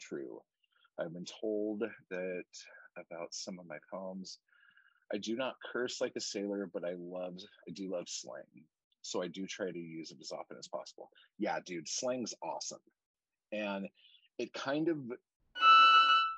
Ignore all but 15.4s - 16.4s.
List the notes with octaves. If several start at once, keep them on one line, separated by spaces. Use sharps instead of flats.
E6 F#6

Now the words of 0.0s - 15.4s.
true. I've been told that about some of my poems. I do not curse like a sailor, but I love, I do love slang. So I do try to use it as often as possible. Yeah, dude, slang's awesome. And it kind of